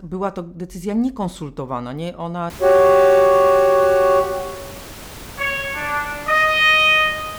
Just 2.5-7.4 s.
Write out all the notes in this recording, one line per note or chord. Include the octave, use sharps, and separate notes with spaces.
F#4 G4 C#5
C#5
D4
D#5